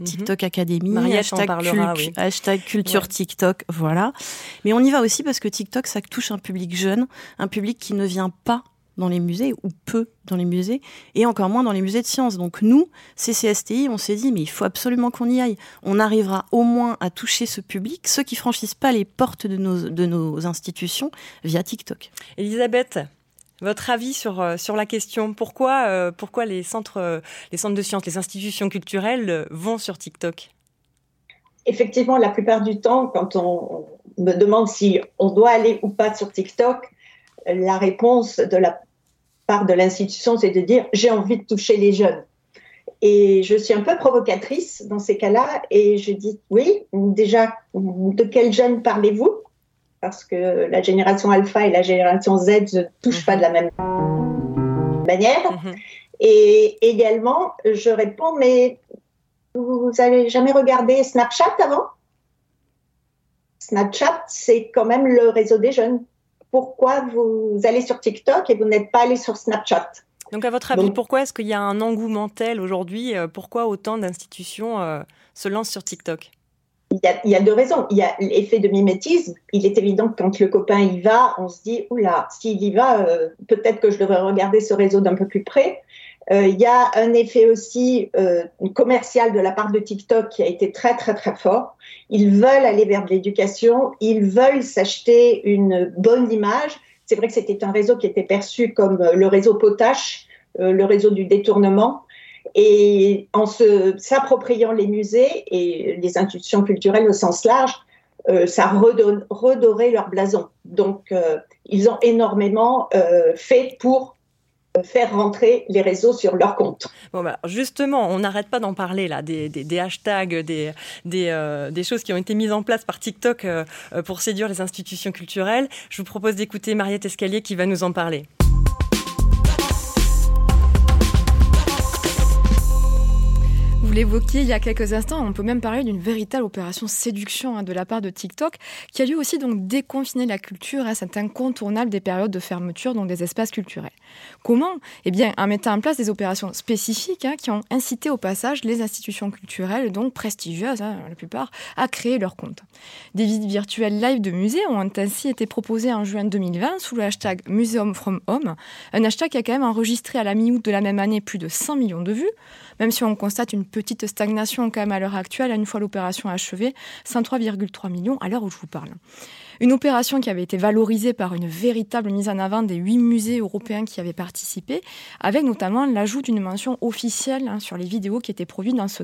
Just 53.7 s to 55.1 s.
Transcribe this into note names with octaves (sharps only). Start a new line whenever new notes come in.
F#3
D#3
B3
C3
C3
D#3